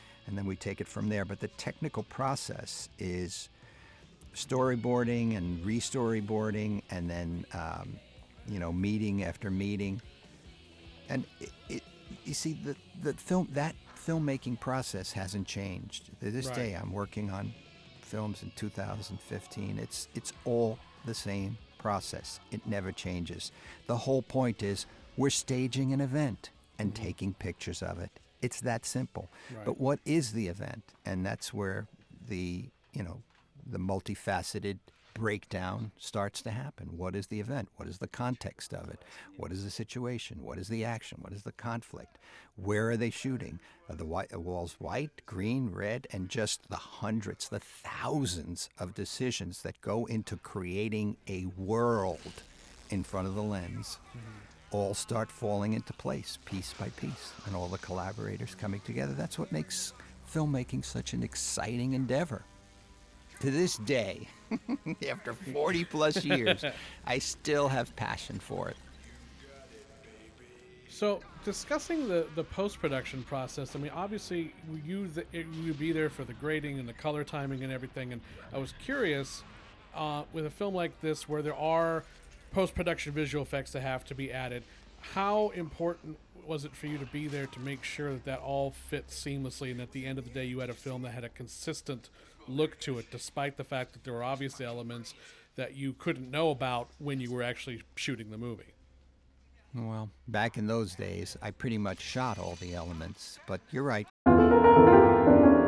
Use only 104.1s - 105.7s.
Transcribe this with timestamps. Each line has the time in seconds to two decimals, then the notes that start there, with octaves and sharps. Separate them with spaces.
104.26 E2 E3 F4
104.38 A4
104.51 A#4
104.64 A#4
104.76 E2 E3 A4
104.87 F4
104.93 G4
105.26 E2 E3 D4
105.43 C#4